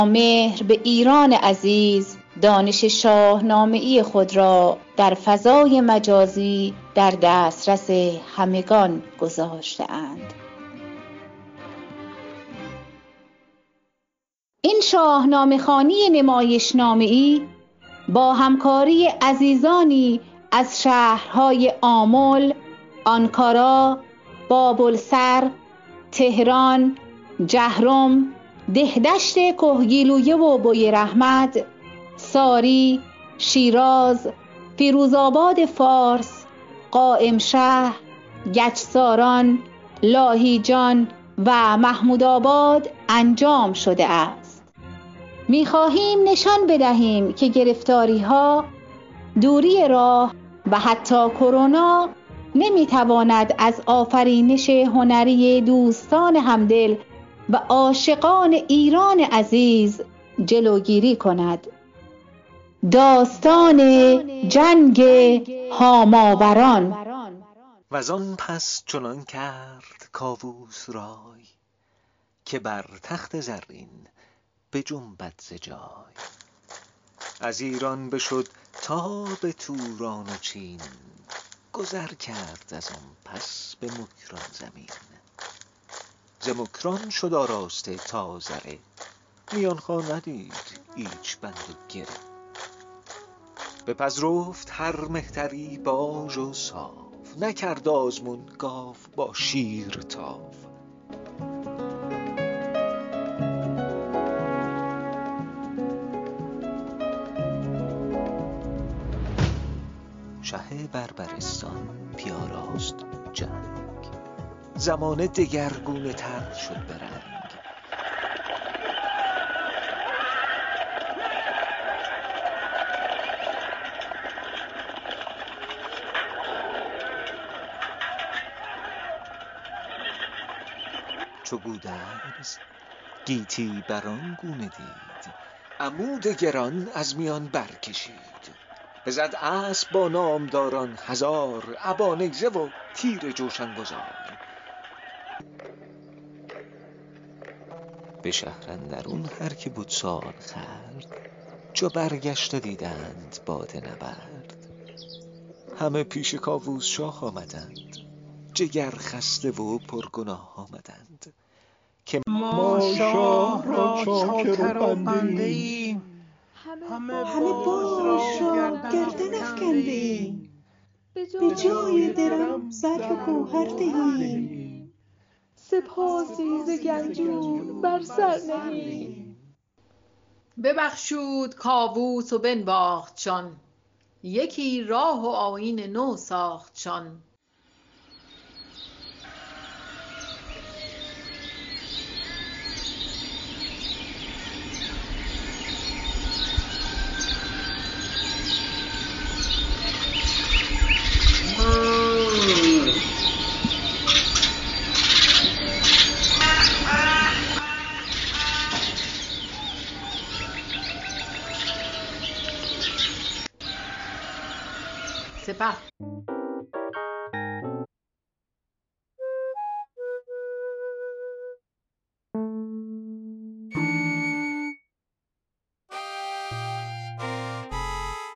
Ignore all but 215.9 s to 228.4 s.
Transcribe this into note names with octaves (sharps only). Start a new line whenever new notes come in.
G#2 D4
C4 C#4 E4 G4 A#4 B4
E4 G4 A#4 C#5 D5
G#4 D#5 A#5 C#6 F6 G6
G#2 A#4 G5 G#5 A#6
B2 C4 C#4 A4
C5
G#5
B4
B4
A3
D#3 E3 D4 C#7
G4 D#5 F5 G5
A#2
C4 F4 A#4 D5
F1 G#4 A4 B5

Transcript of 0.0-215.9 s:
مهر به ایران عزیز دانش شاهنامه خود را در فضای مجازی در دسترس همگان گذاشتهاند. این شاهنامه خانی نمایش ای با همکاری عزیزانی از شهرهای آمل، آنکارا، بابلسر، تهران، جهرم، دهدشت کهگیلویه و بویراحمد، ساری، شیراز، فیروزآباد فارس، قائمشهر، گچساران، لاهیجان و محمودآباد انجام شده است. می‌خواهیم نشان بدهیم که گرفتاری‌ها، دوری راه و حتی کرونا نمی‌تواند از آفرینش هنری دوستان همدل و عاشقان ایران عزیز جلوگیری کند. داستان جنگ هاماوران. وزان پس چنان کرد کاووس رای که بر تخت زرین بجنبد ز جای. از ایران بشد تا به توران و چین گذر کرد از آن پس به مکران زمین. ز مکران شد آراسته تا زره میانخا ندید ایچ بند و گره. بپذرفت هر مهتری باژ و صاف نکرد آزمون گاو با شیر تاف. شه بربرستان بیاراست جنگ. زمانه دگرگونه تر شد به چو گودرز گیتی بر آن گونه دید. عمود گران از میان برکشید. بزد اسب با نامداران هزار ابا نیزه و تیر جوشن گذار به شهر اندرون هر که بود سالخورد چو برگشته دیدند باد نبرد. همه پیش کاووس شاه آمدند. جگر خسته و پرگناه آمدند که ما شاه را چاکر و بنده ایم. همه باژ را گردن افکنده ایم. به جای درم زر و گوهر دهیم. سپاسی ز گنجور بر سر نهیم. ببخشود کاووس و بنواختشان. یکی راه و آیین نو ساختشان. سپه